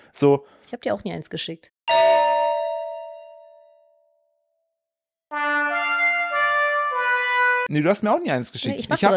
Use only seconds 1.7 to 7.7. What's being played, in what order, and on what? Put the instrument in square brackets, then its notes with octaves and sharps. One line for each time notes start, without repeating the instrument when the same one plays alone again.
[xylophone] D5 E5 A#5
[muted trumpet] D4
F5
D5
B4